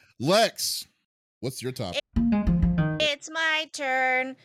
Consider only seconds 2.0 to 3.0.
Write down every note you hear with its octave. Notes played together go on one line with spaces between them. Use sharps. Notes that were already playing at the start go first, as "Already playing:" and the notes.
A#3
G#3
F3
F3
D#3